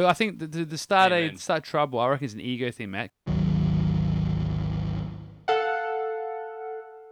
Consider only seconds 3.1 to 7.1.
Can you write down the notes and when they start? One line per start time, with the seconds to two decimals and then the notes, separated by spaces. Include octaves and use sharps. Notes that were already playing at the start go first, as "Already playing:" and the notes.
3.27 G#1 D2 D#3 F#3
5.48 A4 F5 F#5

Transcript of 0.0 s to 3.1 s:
look, I think the, the, the start Amen. a start trouble. I reckon it's an ego thing, Matt.